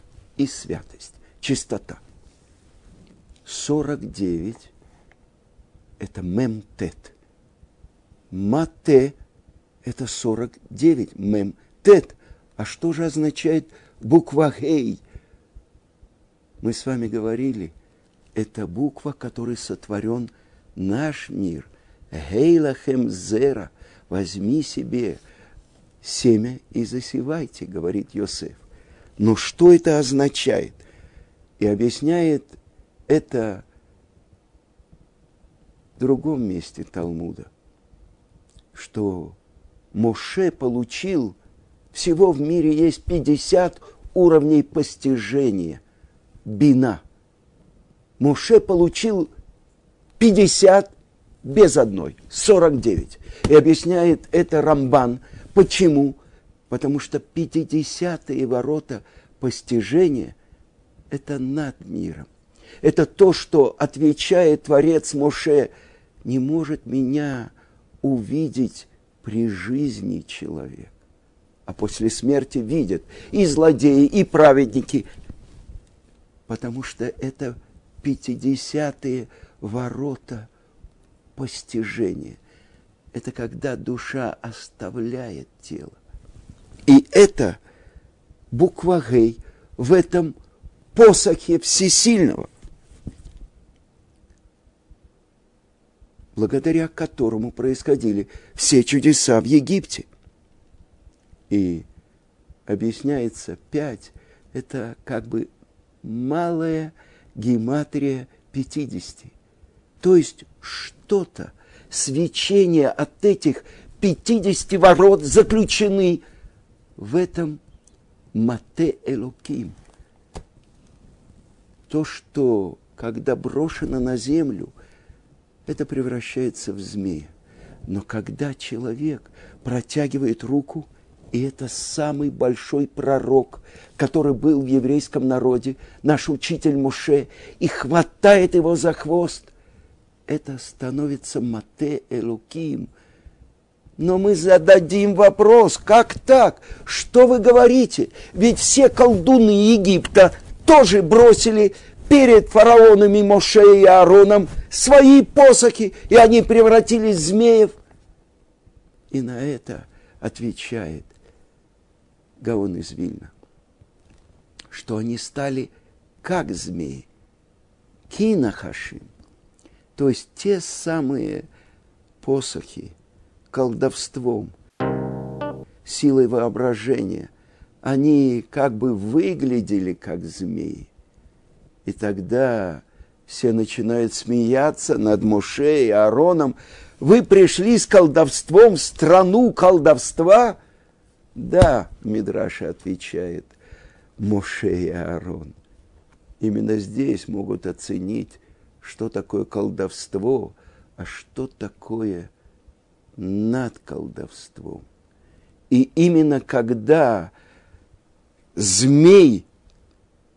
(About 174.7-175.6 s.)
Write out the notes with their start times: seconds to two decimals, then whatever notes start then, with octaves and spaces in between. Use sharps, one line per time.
174.80 C2 C3 D#3 C4
175.41 D4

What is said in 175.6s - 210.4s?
силой воображения, они как бы выглядели как змеи. И тогда все начинают смеяться над Моше и Аароном. Вы пришли с колдовством в страну колдовства? Да, Мидраша отвечает, Моше и Аарон. Именно здесь могут оценить, что такое колдовство– а что такое над колдовством. И именно когда змей,